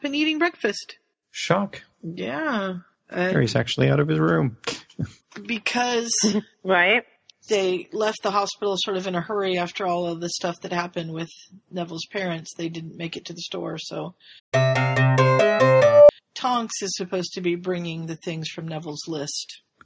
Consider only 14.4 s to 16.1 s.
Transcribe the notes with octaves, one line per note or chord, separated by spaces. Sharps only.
C3 E5
C3 F5
C3
C3 C5
G#3 E5
C3 C5
A2 D5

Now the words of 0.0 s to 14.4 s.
and eating breakfast. Shock. Yeah. And Harry's actually out of his room. because Right? they left the hospital sort of in a hurry after all of the stuff that happened with Neville's parents, they didn't make it to the store. So